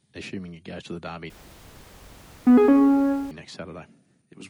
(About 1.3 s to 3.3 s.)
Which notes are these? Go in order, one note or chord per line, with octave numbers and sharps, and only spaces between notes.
B3
G#4
C#4